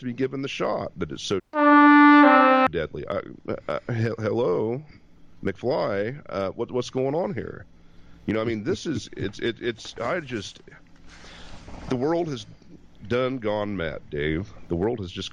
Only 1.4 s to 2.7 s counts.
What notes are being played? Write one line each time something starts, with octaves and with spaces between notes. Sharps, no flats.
D4
C4